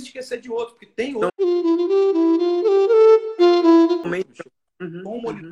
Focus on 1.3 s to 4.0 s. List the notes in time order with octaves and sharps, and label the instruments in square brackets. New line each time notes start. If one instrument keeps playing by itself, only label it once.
[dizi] G4
F4
E4
F4
G4
E4
F4
A4
G4
A#4
A4
F4
E4
F4